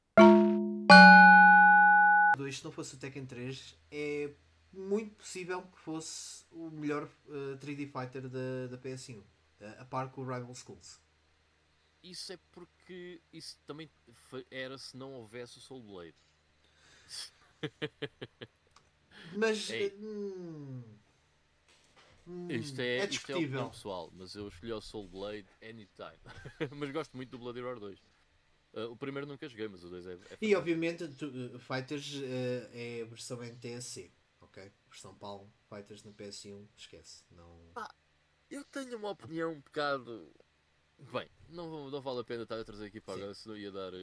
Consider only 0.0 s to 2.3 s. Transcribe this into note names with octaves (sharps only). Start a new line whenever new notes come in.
G#3 F4 A#5
F#3 G#5 F#6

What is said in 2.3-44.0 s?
2, se não fosse o Tekken 3, é muito possível que fosse o melhor 3D Fighter da, da PS1, a par com o Rival Schools. Isso é porque isso também era se não houvesse o Soul Blade. Mas. Hum, hum, isto é, é isto é opinião pessoal, mas eu escolhi o Soul Blade anytime. mas gosto muito do Bloody Roar 2. Uh, o primeiro nunca joguei, mas o 2 é, é E obviamente, tu, uh, Fighters uh, é a versão NTSC, ok? Versão Palm, Fighters na PS1, esquece. Não... Ah, eu tenho uma opinião um bocado. Bem, não, não vale a pena estar a trazer aqui para agora, senão ia dar